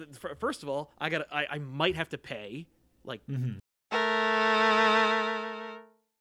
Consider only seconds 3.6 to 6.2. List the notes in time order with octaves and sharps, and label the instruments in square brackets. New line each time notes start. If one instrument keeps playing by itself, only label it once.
[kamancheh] A3 A#4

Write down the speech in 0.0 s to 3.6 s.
First of all i got I, I might have to pay like mm-hmm.